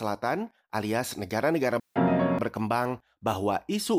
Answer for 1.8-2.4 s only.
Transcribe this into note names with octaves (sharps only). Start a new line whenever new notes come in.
F2 C3 F#3 A#3 C#4 F5
D#5
C#5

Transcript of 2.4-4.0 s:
berkembang bahwa isu